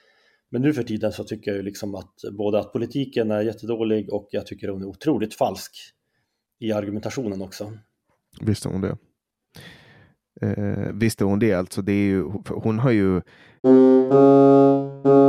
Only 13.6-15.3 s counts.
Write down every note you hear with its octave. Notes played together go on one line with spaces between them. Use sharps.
C3
C#3
C#3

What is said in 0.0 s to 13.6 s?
Men nu för tiden så tycker jag ju liksom att både att politiken är jättedålig och jag tycker hon är otroligt falsk i argumentationen också. Visste hon det? Eh, visste hon det alltså? Det är ju, hon har ju